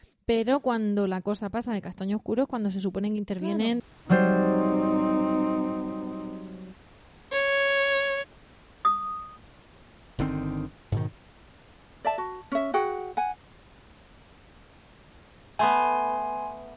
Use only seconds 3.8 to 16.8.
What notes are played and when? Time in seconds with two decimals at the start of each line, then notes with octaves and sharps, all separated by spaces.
4.09 F#3 G3 C4 D#4 C5
7.33 C#5
8.85 D#6
10.19 G1 D3 D#3 C4
10.92 G#2 B2 D#3
12.04 D5 E5 A5
12.18 F#4
12.52 C#4 E5
12.74 F#4 G#4 F#5 G5
13.17 F#5 G#5
15.59 A3 B3 G#5 C6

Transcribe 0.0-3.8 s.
Pero cuando la cosa pasa de castaño oscuro es cuando se supone que intervienen Claro.